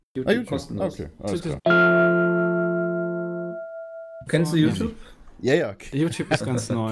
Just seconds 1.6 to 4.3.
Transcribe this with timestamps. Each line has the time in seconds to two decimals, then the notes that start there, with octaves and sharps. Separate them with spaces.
1.66 F3 A3 E5 F6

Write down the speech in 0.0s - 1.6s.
YouTube, Ah, YouTube. kostenlos. Okay, alles klar.